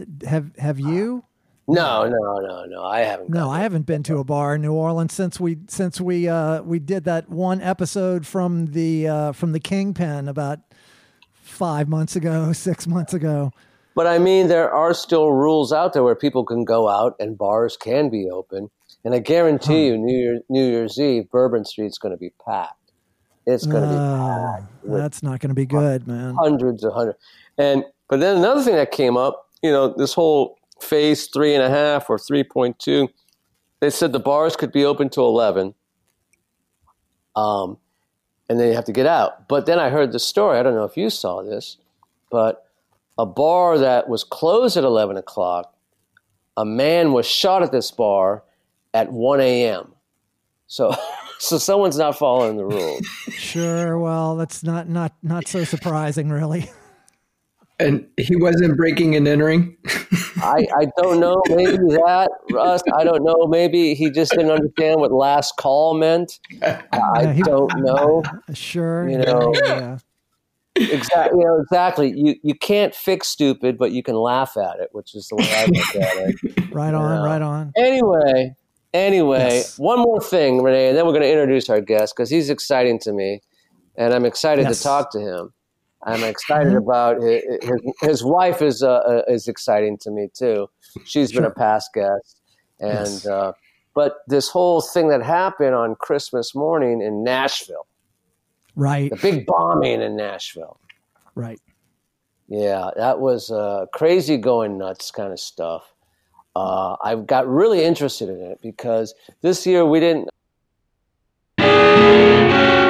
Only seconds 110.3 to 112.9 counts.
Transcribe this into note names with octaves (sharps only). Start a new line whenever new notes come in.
E4 G#4 D5
A3 F4
C#4 F#4 G4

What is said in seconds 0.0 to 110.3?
have have you? No, no, no, no. I haven't. No, I haven't been to a bar in New Orleans since we since we uh, we did that one episode from the uh, from the Kingpin about five months ago, six months ago. But I mean, there are still rules out there where people can go out and bars can be open. And I guarantee huh. you, New Year, New Year's Eve, Bourbon Street's going to be packed. It's going to uh, be packed. That's not going to be good, man. Hundreds of hundreds. And but then another thing that came up, you know, this whole phase three and a half or three point two, they said the bars could be open till eleven. Um, and then you have to get out. But then I heard the story. I don't know if you saw this, but a bar that was closed at 11 o'clock, a man was shot at this bar at 1 a.m. So, so someone's not following the rules. Sure. Well, that's not not not so surprising, really. And he wasn't breaking and entering. I, I don't know. Maybe that Russ. I don't know. Maybe he just didn't understand what last call meant. I he, don't know. Sure. You know. Yeah. Exactly. You know, exactly. You you can't fix stupid, but you can laugh at it, which is the way I look at it. right on. Right on. Anyway, anyway, yes. one more thing, Renee, and then we're going to introduce our guest because he's exciting to me, and I'm excited yes. to talk to him. I'm excited mm-hmm. about his, his, his wife is uh, uh, is exciting to me too. She's sure. been a past guest, and yes. uh, but this whole thing that happened on Christmas morning in Nashville, right? The big bombing in Nashville, right? Yeah, that was uh, crazy, going nuts kind of stuff. Uh, I got really interested in it because this year we didn't.